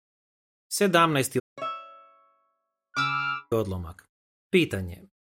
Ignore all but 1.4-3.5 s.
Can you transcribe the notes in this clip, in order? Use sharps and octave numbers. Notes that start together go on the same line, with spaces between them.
C#5 E5
C#3 D6 E6 F6